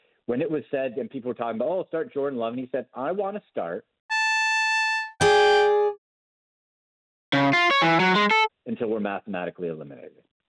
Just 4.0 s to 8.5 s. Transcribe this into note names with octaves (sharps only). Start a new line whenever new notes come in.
A5
G#4 D5 G5
C#3
F4
C#5
E3
F#3
G#3
A4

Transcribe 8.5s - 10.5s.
until we're mathematically eliminated.